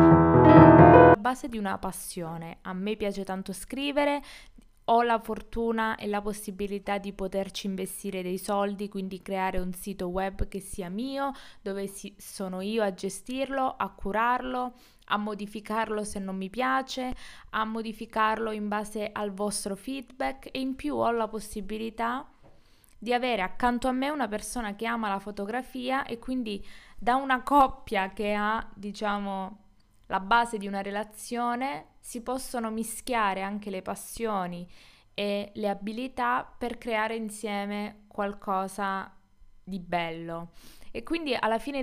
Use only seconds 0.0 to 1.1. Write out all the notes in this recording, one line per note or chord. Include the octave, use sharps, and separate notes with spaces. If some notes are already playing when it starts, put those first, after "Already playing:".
Already playing: E2 E4
E2
B2
D#4
E4
E2
E4
E2 F4
B4